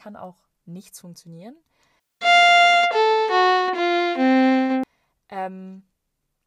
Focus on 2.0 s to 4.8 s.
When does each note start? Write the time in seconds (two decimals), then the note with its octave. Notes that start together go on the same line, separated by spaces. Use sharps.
2.23 F5
2.94 A4
3.31 F#4
3.75 F4
4.17 C4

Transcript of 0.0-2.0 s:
kann auch nichts funktionieren.